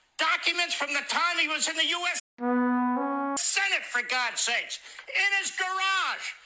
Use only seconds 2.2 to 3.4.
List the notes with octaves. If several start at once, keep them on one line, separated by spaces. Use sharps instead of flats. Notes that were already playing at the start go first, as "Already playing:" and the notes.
B3
C#4